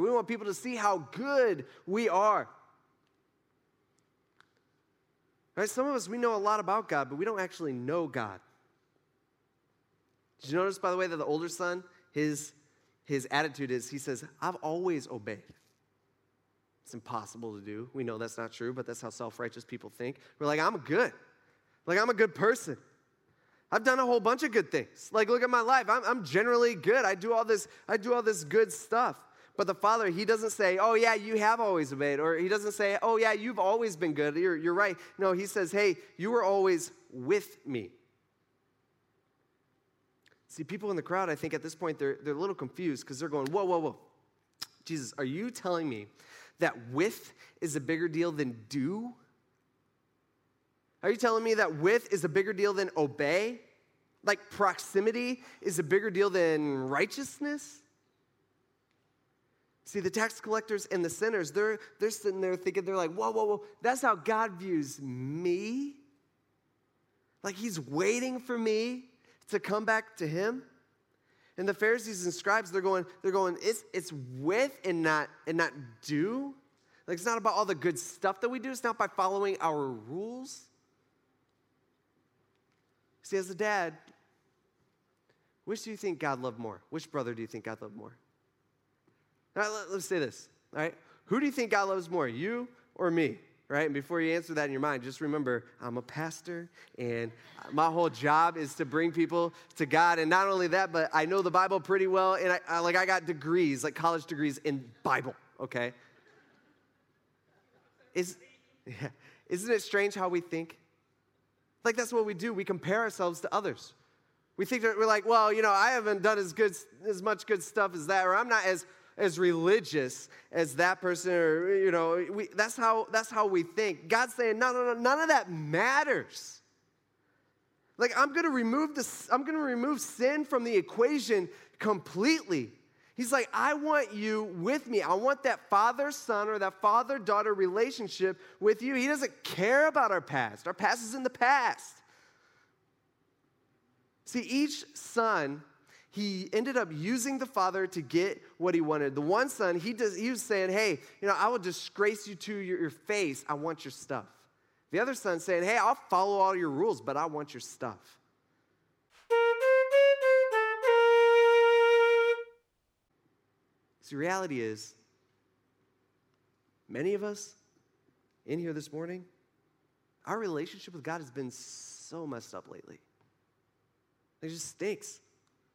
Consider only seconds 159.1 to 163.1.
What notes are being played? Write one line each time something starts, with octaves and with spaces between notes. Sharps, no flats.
A#4
C5
C#5
C5
A4
C5
A#4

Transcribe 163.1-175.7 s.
See, reality is, Many of us in here this morning, our relationship with God has been so messed up lately. It just stinks.